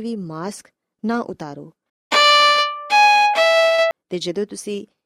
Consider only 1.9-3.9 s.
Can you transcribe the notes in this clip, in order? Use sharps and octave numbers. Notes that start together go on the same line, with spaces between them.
D5
G#5
E5